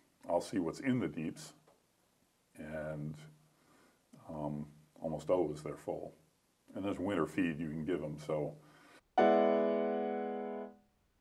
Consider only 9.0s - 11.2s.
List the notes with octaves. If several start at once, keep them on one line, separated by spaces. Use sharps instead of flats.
G#3 B3 E4 D5 F#5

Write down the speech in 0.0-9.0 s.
I'll see what's in the deeps, and um, almost always they're full. And there's winter feed you can give them, so